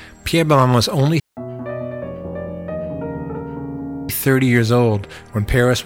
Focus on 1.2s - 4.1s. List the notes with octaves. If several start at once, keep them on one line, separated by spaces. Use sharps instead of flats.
B2 E5
B2
D5
D#5
B2
D5
F1 C#5
F1
D5
F1
D#2 D#5
C#3
A#4
D#2
A4
C#3 A#4
C#3
C#3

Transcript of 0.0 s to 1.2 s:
Pierre Balmain was only